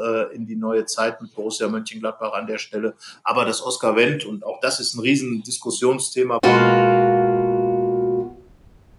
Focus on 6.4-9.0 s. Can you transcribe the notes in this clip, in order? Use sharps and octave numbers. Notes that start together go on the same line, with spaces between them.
B2 G#3 A#3 F4 F#4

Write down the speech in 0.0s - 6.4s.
äh, in die neue Zeit mit Borussia Mönchengladbach an der Stelle. Aber das Oscar Wendt, und auch das ist ein riesen Diskussionsthema